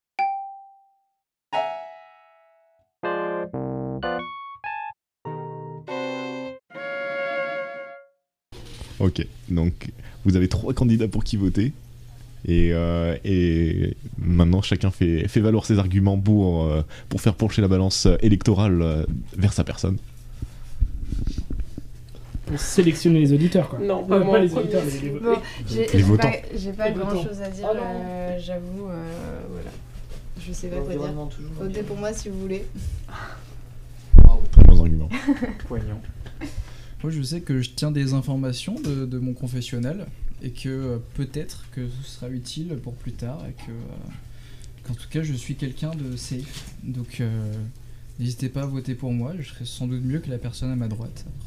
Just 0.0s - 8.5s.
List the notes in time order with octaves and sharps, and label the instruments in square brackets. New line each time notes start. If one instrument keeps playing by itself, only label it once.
[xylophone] G5
[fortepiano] E5 F#5 G#5 A#5
[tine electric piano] F3 G#3 C5 D5
C2
F3 B3 F4 D5 F#6
C#6
G#5 A5
[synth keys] B2 D#3 [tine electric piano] G4 A4 A#5
[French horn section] C3 C4 [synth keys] F#4 B4 [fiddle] C5 [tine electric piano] D5 A5 B5
[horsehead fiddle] C#5 F5